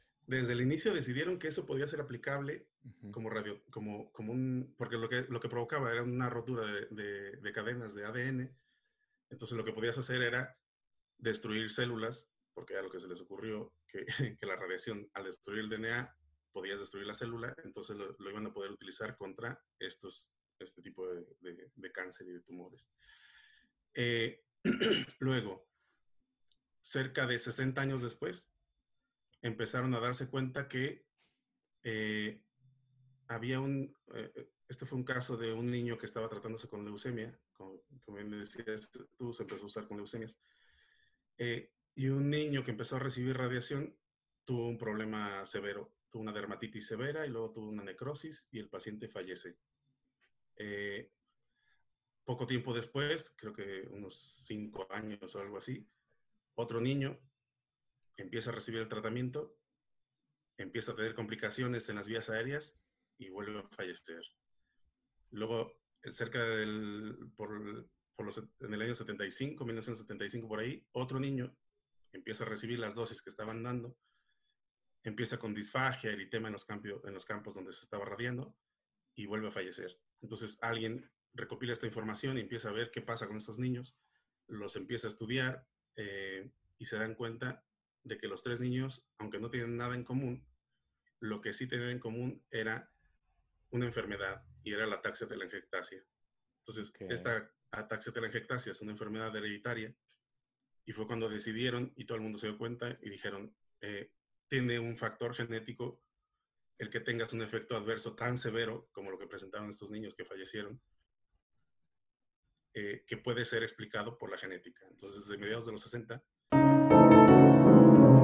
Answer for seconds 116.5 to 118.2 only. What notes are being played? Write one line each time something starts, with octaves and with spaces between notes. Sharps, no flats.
C#3 D#4
E3 A3 C4 D#4 A4
A4
C#3 F#4
E3 G#3 A3 C4 D#4
C#4
C3 C4